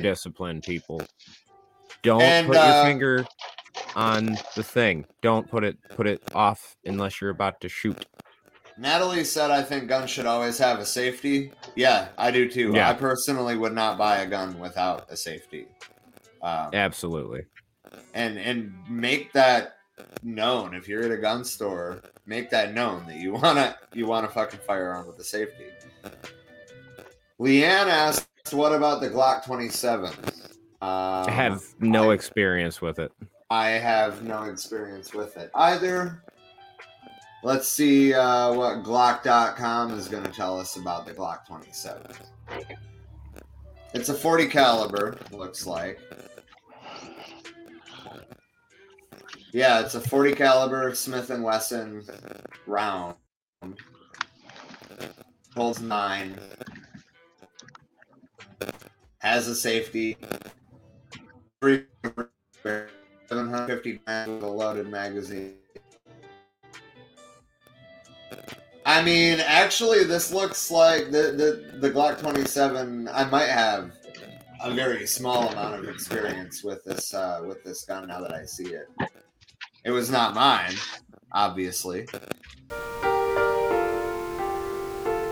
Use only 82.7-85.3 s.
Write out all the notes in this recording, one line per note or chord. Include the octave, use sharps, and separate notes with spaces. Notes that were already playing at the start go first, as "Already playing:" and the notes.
Already playing: A#4 D5
G4 A#4
A#4 D5
F4 A4
G4
F4 A4